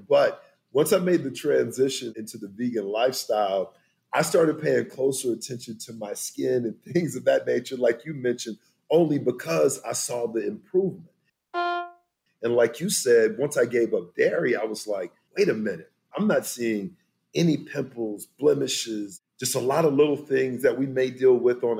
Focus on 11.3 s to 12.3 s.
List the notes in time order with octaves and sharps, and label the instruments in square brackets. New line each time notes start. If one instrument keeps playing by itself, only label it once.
[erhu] F4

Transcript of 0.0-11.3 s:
But once I made the transition into the vegan lifestyle, I started paying closer attention to my skin and things of that nature, like you mentioned, only because I saw the improvement.